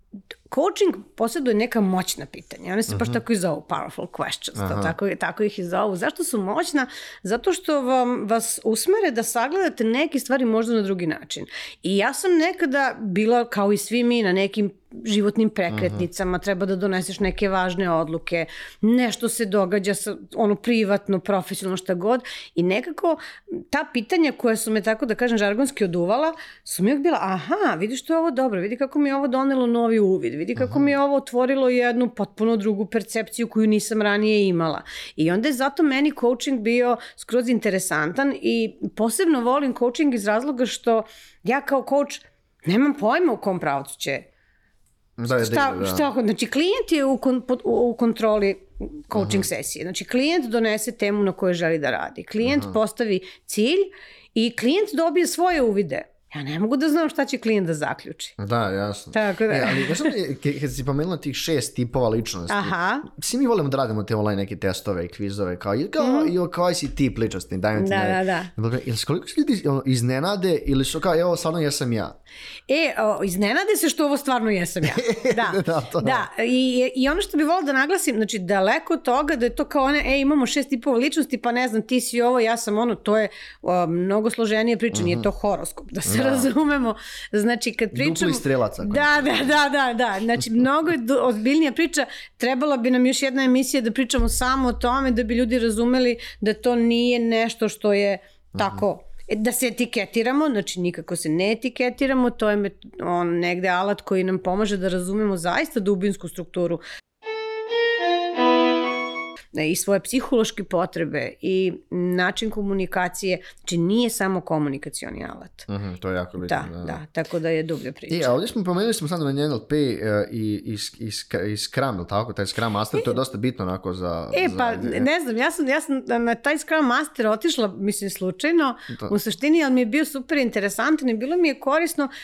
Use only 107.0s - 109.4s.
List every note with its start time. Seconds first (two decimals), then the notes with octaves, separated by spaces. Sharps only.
107.23 A4
107.68 A#4
108.00 F4
108.35 B3 E4
108.85 C#6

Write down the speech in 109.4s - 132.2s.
e, i svoje psihološke potrebe i način komunikacije, znači nije samo komunikacioni alat. Mhm, to je jako bitno. Da, da, tako da je dublja priča. I, a ovdje smo pomenuli smo sad na NLP uh, i, i, i, i Scrum, ili tako, taj Scrum Master, to je dosta bitno onako za... E, za, pa ne znam, ja sam, ja sam na- taj Scrum Master otišla, mislim, slučajno, Da. u suštini, ali mi je bio super interesantan i bilo mi je korisno,